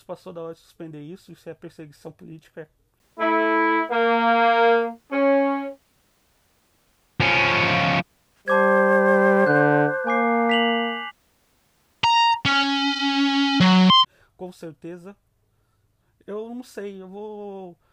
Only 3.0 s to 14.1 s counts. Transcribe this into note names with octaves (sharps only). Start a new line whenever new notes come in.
A3 E4
A#3
C#4
F3 C#4
G3 C5 A5 D6 G#6
D3 F#6 G6
A#3 G#5 D6 C7
B6 F7 F#7
A#5
C#4
F#3
C6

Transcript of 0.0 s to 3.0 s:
Passou da hora de suspender isso. Isso é perseguição política,